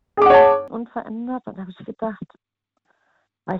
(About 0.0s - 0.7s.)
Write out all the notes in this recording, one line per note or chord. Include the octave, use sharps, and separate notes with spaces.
G#4 C#5 F#5 A5 D6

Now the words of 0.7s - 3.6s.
unverändert. Dann habe ich gedacht, weil